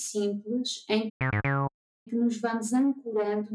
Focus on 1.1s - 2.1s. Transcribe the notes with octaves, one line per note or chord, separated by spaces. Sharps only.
C3
G#2
C#3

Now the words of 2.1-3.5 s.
que nos vamos ancorando